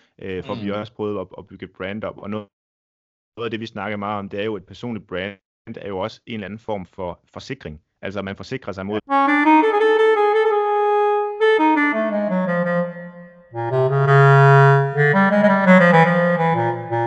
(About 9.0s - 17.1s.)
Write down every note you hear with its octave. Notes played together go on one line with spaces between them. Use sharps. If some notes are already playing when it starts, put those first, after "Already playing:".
C#4
D4
D#4
A4
G#4
A4
A4
G#4
A4
A4
G#4
A4
D#4
D4
A3
G#3
F#3
F3
F3
A#2
C3
C#3
C#3
D3
G3
G#3
G#3
G3
F#3
F3
E3
F3
E3
A#2
A#2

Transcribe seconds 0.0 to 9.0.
øh, for mm. vi også prøvede at, at bygge et brand op. Og noget, noget af det, vi snakker meget om, det er jo et personligt brand, er jo også en eller anden form for forsikring. Altså man forsikrer sig mod, ja.